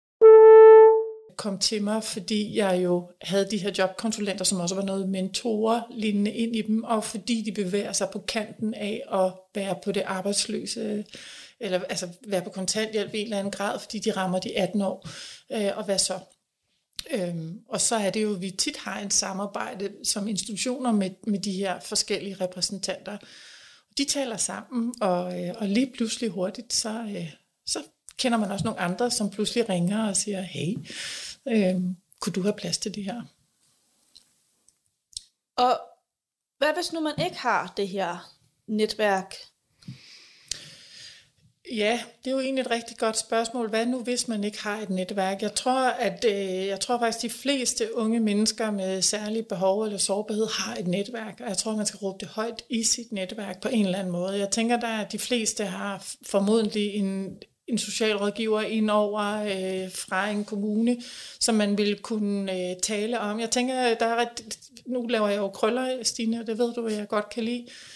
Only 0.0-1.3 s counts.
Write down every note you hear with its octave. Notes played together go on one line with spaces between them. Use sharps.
A4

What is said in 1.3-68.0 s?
kom til mig, fordi jeg jo havde de her jobkonsulenter, som også var noget mentorer lignende ind i dem, og fordi de bevæger sig på kanten af at være på det arbejdsløse, eller altså være på kontanthjælp i en eller anden grad, fordi de rammer de 18 år, øh, og hvad så? Øhm, og så er det jo, at vi tit har en samarbejde som institutioner med, med de her forskellige repræsentanter. De taler sammen, og, øh, og lige pludselig hurtigt, så, øh, så kender man også nogle andre, som pludselig ringer og siger, hey, øh, kunne du have plads til det her? Og hvad hvis nu man ikke har det her netværk? Ja, det er jo egentlig et rigtig godt spørgsmål. Hvad nu, hvis man ikke har et netværk? Jeg tror, at øh, jeg tror faktisk, at de fleste unge mennesker med særlige behov eller sårbarhed har et netværk, og jeg tror, man skal råbe det højt i sit netværk på en eller anden måde. Jeg tænker da, at de fleste har formodentlig en, en socialrådgiver ind over øh, fra en kommune, som man vil kunne øh, tale om. Jeg tænker, der er ret, nu laver jeg jo krøller, Stine, og det ved du, jeg godt kan lide.